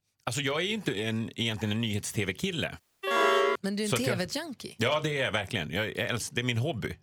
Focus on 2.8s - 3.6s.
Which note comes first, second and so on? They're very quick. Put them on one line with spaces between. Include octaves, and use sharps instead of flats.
G4 C#5 A#3 E4 G#4